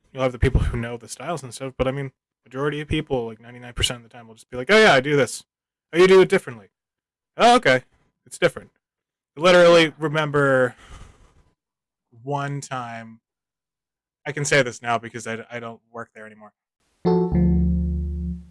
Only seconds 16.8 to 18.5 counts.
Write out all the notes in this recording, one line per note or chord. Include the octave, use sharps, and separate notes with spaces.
F3 F#4 A4
D2 F3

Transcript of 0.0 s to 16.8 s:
You'll have the people who know the styles and stuff. But I mean, majority of people, like ninety nine percent of the time, will just be like, oh yeah, I do this. Oh, you do it differently. Oh, okay, it's different. I literally remember one time I can say this now because I, I don't work there anymore.